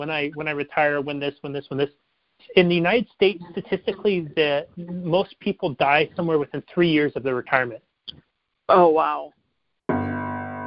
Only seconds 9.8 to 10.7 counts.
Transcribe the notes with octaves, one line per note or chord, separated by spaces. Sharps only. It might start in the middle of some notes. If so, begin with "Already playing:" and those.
G1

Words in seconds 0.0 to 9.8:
When I when I retire, when this, when this, when this. In the United States, statistically, the most people die somewhere within three years of their retirement. Oh wow.